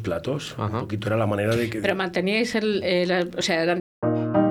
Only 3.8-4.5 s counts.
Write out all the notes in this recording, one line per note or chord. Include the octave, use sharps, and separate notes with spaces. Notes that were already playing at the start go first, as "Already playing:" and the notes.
A#2 D#4
G3 D#4